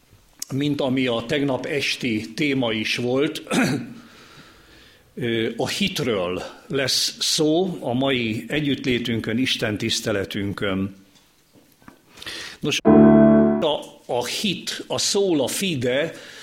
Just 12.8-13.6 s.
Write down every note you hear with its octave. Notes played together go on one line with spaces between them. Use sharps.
D2 D3 A3 E4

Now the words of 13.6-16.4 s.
a, a hit, a szól, a fide,